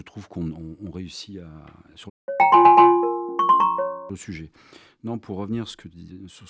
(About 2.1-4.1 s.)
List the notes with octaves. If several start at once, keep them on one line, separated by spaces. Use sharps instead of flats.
C#5
G5 A#5
F4 G#5 C6
G#5 C6
F4 G#5 C6
A#4
C#4
C#6
C#4 C6
A#5 C#6
C#5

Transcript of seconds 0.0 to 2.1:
trouve qu'on réussit sur